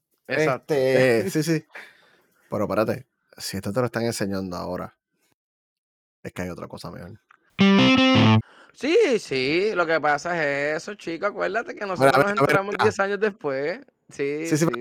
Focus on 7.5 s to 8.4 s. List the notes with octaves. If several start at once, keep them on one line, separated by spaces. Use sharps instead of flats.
G3
C4
C4
A2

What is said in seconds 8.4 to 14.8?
Sí, sí, lo que pasa es eso, chicos. Acuérdate que nosotros nos enteramos 10 años después. Sí, sí, sí.